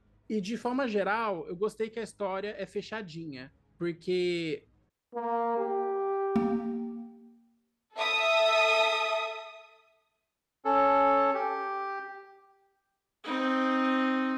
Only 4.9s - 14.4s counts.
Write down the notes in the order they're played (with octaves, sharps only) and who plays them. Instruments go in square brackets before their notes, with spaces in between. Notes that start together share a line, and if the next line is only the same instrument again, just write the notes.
[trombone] A#3
G4
[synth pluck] A#3
[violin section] A4 E5 D#6
[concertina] C#4 A4
G4
[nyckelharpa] C4 D#4